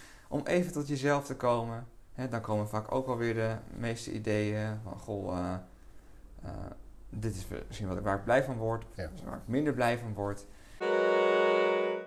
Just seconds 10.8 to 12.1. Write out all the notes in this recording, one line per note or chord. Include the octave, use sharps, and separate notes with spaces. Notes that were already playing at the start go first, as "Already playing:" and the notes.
F#3 G#3 F#4 A#4 B4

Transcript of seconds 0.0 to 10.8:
Om even tot jezelf te komen dan komen vaak ook alweer de meeste ideeën van goh, uh, uh, dit is misschien wat, waar ik blij van word, of waar ik minder blij van word.